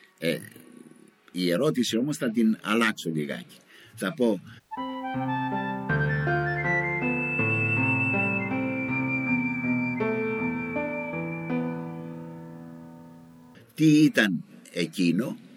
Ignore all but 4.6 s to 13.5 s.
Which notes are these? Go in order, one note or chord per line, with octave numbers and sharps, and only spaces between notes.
A5
C4 B5
G5
C3 G5
A5
G3 A5
D2 G6
G6
A6
F4 G6
A6
C7
F3 B6
C7
B3 E7
A2
C3
G3
C7
C4 D7
C3
E2
B2
C7
A3 D7
E2
D4
E3
B3